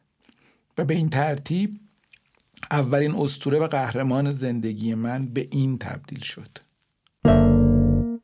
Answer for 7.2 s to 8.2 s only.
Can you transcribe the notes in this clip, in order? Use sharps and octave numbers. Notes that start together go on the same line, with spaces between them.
F#1 D3 A#3 E5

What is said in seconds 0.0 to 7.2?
و به این ترتیب اولین استوره و قهرمان زندگی من به این تبدیل شد.